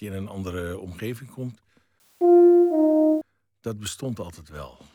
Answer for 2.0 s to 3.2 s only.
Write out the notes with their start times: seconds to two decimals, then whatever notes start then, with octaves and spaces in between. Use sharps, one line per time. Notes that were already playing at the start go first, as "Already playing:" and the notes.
2.22 F4
2.71 D#4